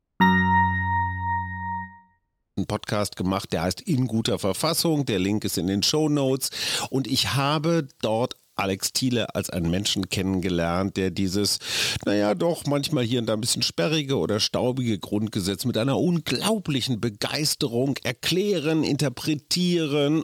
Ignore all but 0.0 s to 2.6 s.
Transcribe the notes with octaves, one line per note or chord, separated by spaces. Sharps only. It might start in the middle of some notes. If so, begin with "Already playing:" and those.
F#2 A#5 A#6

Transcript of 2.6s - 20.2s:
einen Podcast gemacht, der heißt In guter Verfassung. Der Link ist in den Show Notes. Und ich habe dort Alex Thiele als einen Menschen kennengelernt, der dieses, naja, doch manchmal hier und da ein bisschen sperrige oder staubige Grundgesetz mit einer unglaublichen Begeisterung erklären, interpretieren